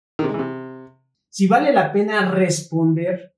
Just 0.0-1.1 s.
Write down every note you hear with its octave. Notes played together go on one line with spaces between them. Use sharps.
D#3
C3
G#3
E3
C3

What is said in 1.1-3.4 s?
Si vale la pena responder,